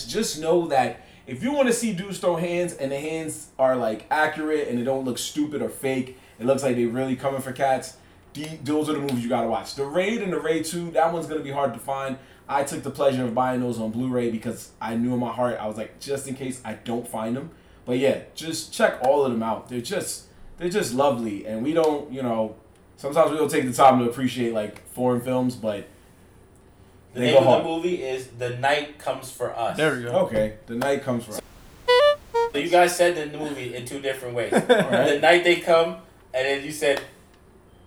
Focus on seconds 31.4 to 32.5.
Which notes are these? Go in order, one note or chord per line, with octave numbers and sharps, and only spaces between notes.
B4
D5
A#4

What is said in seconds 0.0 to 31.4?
Just know that if you want to see dudes throw hands and the hands are like accurate and they don't look stupid or fake, it looks like they really coming for cats. Those are the movies you gotta watch. The Raid and the Raid Two, that one's gonna be hard to find. I took the pleasure of buying those on Blu-ray because I knew in my heart I was like, just in case I don't find them. But yeah, just check all of them out. They're just they're just lovely, and we don't, you know, sometimes we don't take the time to appreciate like foreign films, but the they name go of the movie is The Night Comes for Us. There we go. Okay, the night comes for So us.